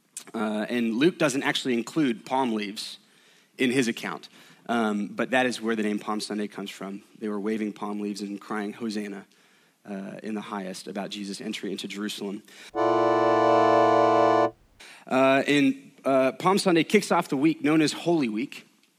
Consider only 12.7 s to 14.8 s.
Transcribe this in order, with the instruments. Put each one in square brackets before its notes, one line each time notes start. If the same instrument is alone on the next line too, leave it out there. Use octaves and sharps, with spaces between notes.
[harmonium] A#2 E4 F4 A4 D5 F#5